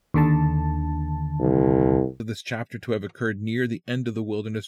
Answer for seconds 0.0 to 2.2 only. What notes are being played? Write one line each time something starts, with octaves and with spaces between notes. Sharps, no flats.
D#2 D3 A5
C2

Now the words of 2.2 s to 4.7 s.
of this chapter to have occurred near the end of the wilderness